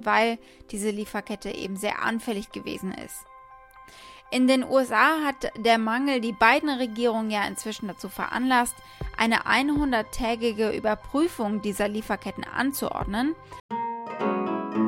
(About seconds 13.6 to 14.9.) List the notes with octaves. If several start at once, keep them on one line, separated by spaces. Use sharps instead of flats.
A#3
C5 D#5
F#3 G#3 B3 C#4
E4
A2 D#5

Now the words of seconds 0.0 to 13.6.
weil diese Lieferkette eben sehr anfällig gewesen ist. In den USA hat der Mangel die beiden Regierungen ja inzwischen dazu veranlasst, eine 100-tägige Überprüfung dieser Lieferketten anzuordnen.